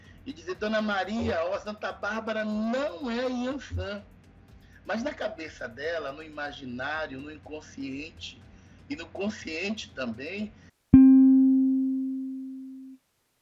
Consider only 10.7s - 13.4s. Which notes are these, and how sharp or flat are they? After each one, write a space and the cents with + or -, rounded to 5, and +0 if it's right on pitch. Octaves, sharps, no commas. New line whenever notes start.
C4 +15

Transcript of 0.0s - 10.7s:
e dizer, Dona Maria, ó, Santa Bárbara não é Yansan. Mas na cabeça dela, no imaginário, no inconsciente, e no consciente também,